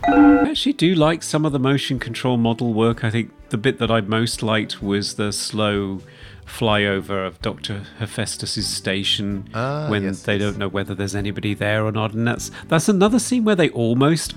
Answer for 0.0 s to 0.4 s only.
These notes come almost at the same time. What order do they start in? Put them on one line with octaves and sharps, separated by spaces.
F5 C#4 B4 D4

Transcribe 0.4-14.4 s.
actually do like some of the motion control model work. I think the bit that I most liked was the slow flyover of Dr. Hephaestus's station Ah, when yes, they yes. don't know whether there's anybody there or not. And that's that's another scene where they almost